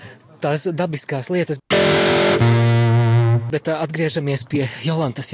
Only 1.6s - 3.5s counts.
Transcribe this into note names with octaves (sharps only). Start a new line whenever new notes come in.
F4 G4 A4 D5
A#2